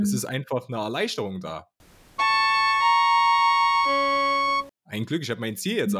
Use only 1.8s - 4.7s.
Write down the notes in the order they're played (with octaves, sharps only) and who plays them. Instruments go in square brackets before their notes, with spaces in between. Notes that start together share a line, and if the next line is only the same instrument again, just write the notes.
[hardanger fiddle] A5 [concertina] C#6
[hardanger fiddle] A#5
C#4